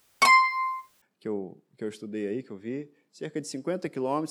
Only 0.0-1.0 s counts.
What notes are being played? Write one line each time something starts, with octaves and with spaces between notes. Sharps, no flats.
C6 C#6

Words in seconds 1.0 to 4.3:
que, eu, que eu estudei aí, que eu vi, cerca de 50 quilômetros.